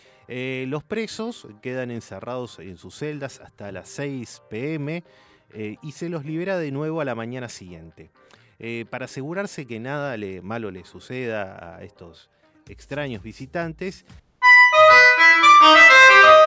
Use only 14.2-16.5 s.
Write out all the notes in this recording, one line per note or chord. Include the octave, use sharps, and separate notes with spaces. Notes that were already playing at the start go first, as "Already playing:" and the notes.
B5
D#5
B4
E4
D6
D#4
E5
C5
G4
D#5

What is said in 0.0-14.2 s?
Eh, los presos quedan encerrados en sus celdas hasta las 6 pm eh, y se los libera de nuevo a la mañana siguiente. Eh, para asegurarse que nada malo le suceda a estos extraños visitantes,